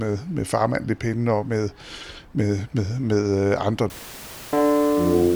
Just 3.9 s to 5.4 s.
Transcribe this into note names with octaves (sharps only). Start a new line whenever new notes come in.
D3
F2